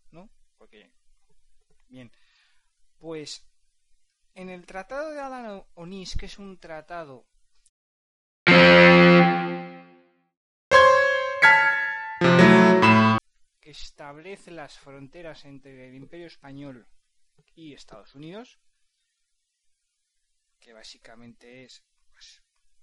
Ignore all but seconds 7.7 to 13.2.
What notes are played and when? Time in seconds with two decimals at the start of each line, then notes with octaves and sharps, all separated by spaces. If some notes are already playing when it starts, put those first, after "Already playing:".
8.48 F3 C4
10.71 C5 C#5 C6 G#6
11.42 A5 F6 G#6 B6 C#7
12.21 C3 F3
12.39 F#3 A3 E4
12.82 A2 B5 E7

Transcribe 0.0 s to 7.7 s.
¿No? Porque, bien, pues en el Tratado de Adán Onís, que es un tratado